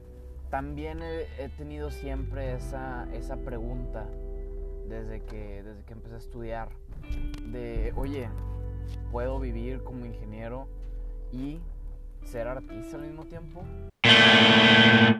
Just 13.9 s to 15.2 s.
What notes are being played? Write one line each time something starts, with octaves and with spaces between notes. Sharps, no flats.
A#2 A3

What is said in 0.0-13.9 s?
también he, tenido siempre esa, esa pregunta desde que, desde que empecé a estudiar, de, oye, ¿puedo vivir como ingeniero y ser artista al mismo tiempo?